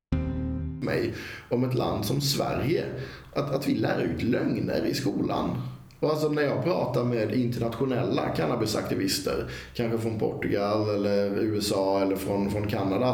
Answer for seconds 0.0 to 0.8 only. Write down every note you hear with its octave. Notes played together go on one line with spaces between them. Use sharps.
D#1 D#2 C4